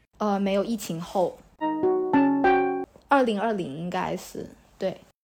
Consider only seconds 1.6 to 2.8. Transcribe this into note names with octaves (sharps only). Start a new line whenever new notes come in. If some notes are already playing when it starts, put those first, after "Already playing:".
Already playing: D#4 A#5
F#4
C#4 A5
F#4 G5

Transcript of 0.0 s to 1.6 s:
呃，没有，疫情后，